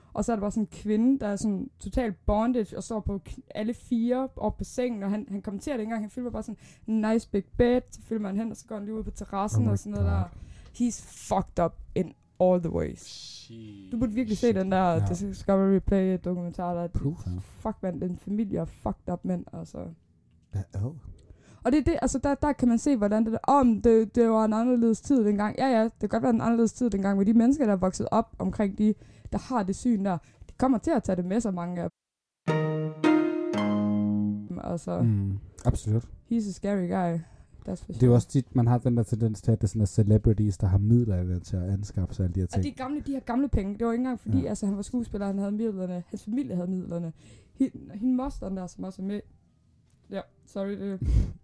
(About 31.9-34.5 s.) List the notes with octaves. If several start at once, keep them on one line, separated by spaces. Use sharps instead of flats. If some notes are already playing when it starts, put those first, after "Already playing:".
D#3 A#4
D#4 F4 D#5 F5
G#2 C6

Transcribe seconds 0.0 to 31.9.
Og så er der bare sådan en kvinde, der er sådan total bondage, og står på alle fire op på sengen, og han, han kommenterer det ikke engang. Han filmer bare sådan en nice big bed, så filmer han hen, og så går han lige ud på terrassen Oh og sådan noget God. der. He's fucked up in all the ways. Du burde virkelig se den der Ja. Discovery Play dokumentar der. Puh, ja. Fuck man, den familie er fucked up mænd, altså. Oh. Og det er det, altså der, der kan man se, hvordan det der, om det, det var en anderledes tid dengang. Ja, ja, det kan godt være en anderledes tid dengang, men de mennesker, der er vokset op omkring de, der har det syn der, de kommer til at tage det med sig, mange af